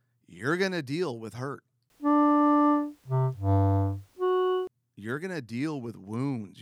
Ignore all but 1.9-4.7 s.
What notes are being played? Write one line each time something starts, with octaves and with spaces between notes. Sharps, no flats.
D4
C3
G2
F#4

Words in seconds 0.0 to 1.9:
you're going to deal with hurt.